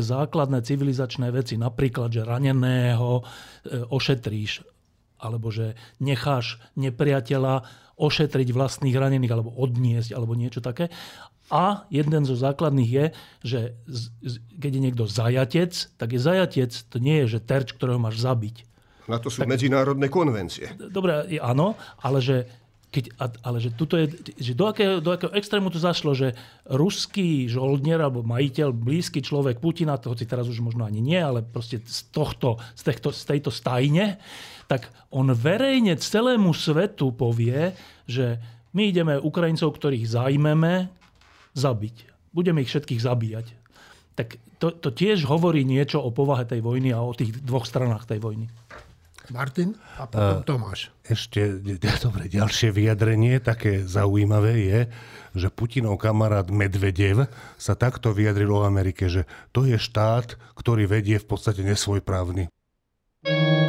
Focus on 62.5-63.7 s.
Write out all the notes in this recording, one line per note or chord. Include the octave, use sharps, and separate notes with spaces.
D#3 E3 C#5